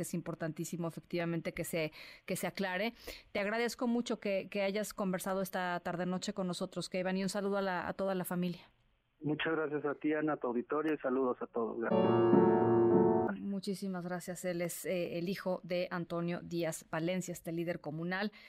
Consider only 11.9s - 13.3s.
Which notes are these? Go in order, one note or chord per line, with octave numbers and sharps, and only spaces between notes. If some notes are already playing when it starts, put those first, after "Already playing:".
Already playing: A#2 F#3 A3 C#5 D5
A#2
F#3 A3
A#2
F#3 A3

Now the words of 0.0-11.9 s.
es importantísimo efectivamente que se que se aclare. Te agradezco mucho que, hayas conversado esta tarde noche con nosotros, que y un saludo a, toda la familia. Muchas gracias a ti, Ana, a tu auditorio, y saludos a todos.